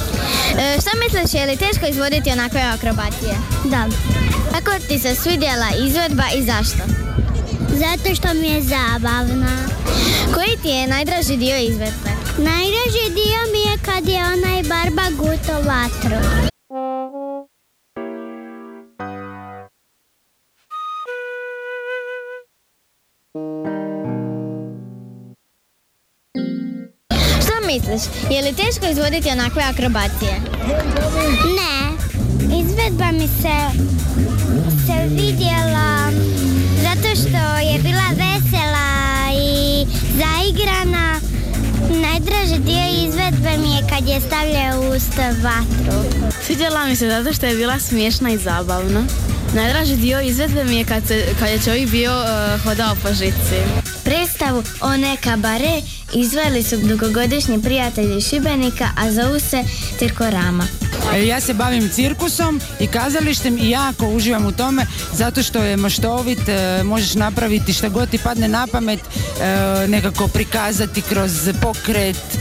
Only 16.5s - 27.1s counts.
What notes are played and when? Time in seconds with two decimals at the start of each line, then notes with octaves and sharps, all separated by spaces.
16.72 C4
17.11 C#4
17.96 A#3 E4 G4 C#5
18.99 G2 B4 F#5 D#6 G6
20.71 D#6
21.07 B4
23.35 D#3
23.65 G3 D#4
24.04 B2 G3
26.35 F3 G3 A#3 C4